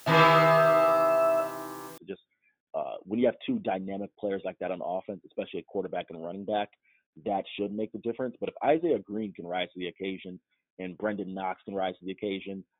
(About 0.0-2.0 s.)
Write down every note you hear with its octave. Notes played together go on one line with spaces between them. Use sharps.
C3 D#3 E3 E5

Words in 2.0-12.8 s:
It just uh, when you have two dynamic players like that on offense, especially a quarterback and running back, that should make the difference. But if Isaiah Green can rise to the occasion and Brenden Knox can rise to the occasion,